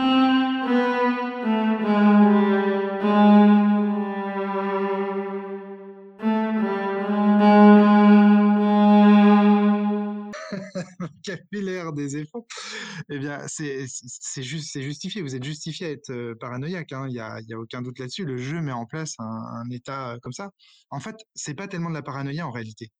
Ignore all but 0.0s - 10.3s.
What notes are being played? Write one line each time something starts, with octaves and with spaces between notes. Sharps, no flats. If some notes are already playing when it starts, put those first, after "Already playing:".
Already playing: C4
B3
A3
G#3
G3
G#3
G3
A3
G3
G#3
G#3
G#3
G#3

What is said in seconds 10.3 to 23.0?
le vocabulaire des efforts, eh bien, c'est juste, c'est justifié. Vous êtes justifié à être euh, paranoïaque. hein. Il y a, il y a aucun doute là-dessus. Le jeu met en place un, un état euh, comme ça. En fait, c'est pas tellement de la paranoïa en réalité.